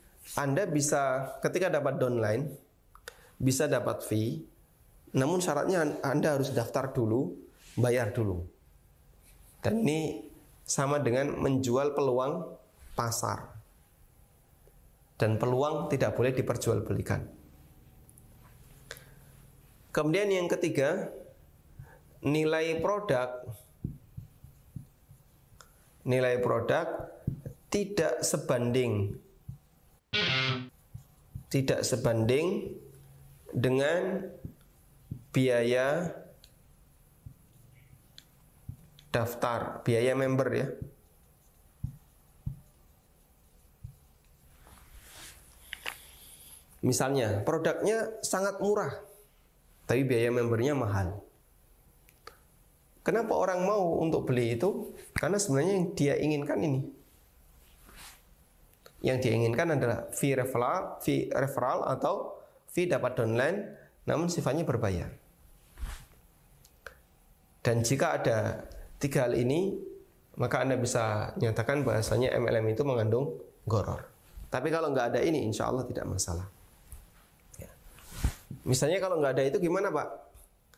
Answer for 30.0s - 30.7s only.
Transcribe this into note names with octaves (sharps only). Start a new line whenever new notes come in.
G#3
F3
C3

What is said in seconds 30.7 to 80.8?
tidak sebanding dengan biaya daftar, biaya member ya. Misalnya, produknya sangat murah, tapi biaya membernya mahal. Kenapa orang mau untuk beli itu? Karena sebenarnya yang dia inginkan ini yang diinginkan adalah fee referral, fee referral atau fee dapat downline namun sifatnya berbayar. Dan jika ada tiga hal ini, maka Anda bisa nyatakan bahasanya MLM itu mengandung goror. Tapi kalau nggak ada ini, insya Allah tidak masalah. Ya. Misalnya kalau nggak ada itu gimana Pak?